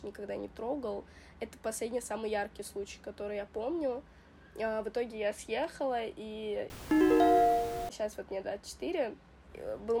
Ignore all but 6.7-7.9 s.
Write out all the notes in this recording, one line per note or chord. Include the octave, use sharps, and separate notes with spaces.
D#4
F#4
A#4
F5